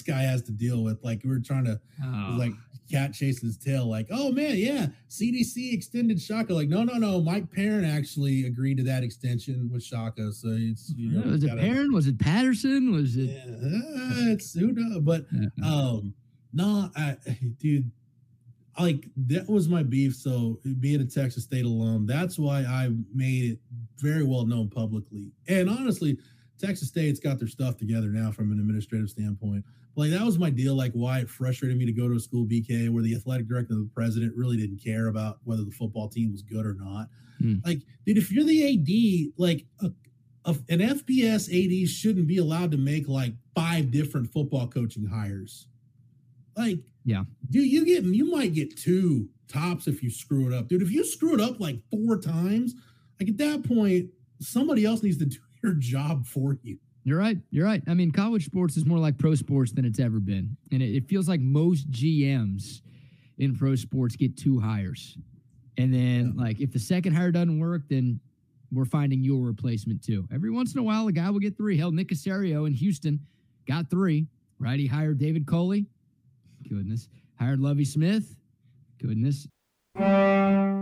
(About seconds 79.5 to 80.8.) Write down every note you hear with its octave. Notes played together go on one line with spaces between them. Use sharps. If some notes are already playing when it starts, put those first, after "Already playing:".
G3